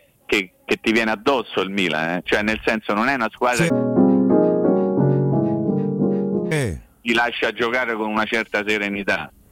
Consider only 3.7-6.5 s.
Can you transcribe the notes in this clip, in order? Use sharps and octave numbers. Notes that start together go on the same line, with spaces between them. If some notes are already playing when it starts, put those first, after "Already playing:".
Already playing: B2 G#3 C#4
G3 C4 F4 G#4
F3 A#3 D#4 G#4
G3 A#3 C#4 F#4
C#3 F#3 A#3 D4
A2 E3 G#3
D3 G3 A#3
G3 A#3 C#4 F4 G#4
F3 G#3